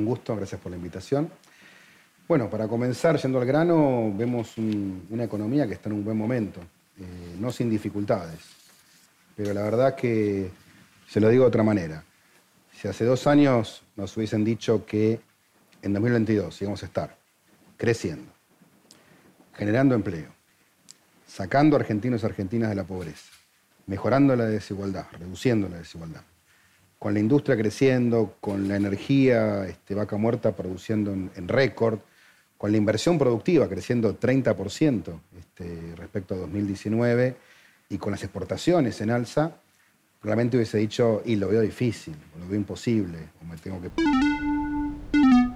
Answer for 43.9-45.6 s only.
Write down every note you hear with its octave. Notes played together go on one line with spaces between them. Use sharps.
E4
D4
C4
D4
D4
C4
B3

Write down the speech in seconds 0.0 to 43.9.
Un gusto. Gracias por la invitación. Bueno, para comenzar, yendo al grano, vemos una economía que está en un buen momento, eh, no sin dificultades. Pero la verdad que, se lo digo de otra manera, si hace dos años nos hubiesen dicho que en 2022 íbamos a estar creciendo, generando empleo, sacando argentinos y argentinas de la pobreza, mejorando la desigualdad, reduciendo la desigualdad, con la industria creciendo, con la energía este, vaca muerta produciendo en récord, con la inversión productiva creciendo 30% este, respecto a 2019 y con las exportaciones en alza, realmente hubiese dicho, y lo veo difícil, o lo veo imposible, o me tengo que